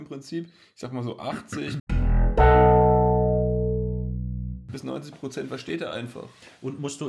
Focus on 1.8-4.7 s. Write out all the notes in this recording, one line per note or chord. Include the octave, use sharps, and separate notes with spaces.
E1
B1 A4 D#5 F#5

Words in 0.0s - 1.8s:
Prinzip, ich sag mal so 80